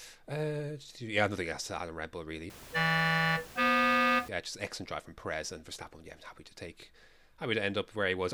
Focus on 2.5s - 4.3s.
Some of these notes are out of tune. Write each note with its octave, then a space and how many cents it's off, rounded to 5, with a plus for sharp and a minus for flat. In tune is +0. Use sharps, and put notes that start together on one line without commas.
E3 -20 D5 +0
B3 -20 C5 -10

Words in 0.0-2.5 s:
Uh, yeah, nothing else to add on Red Bull really.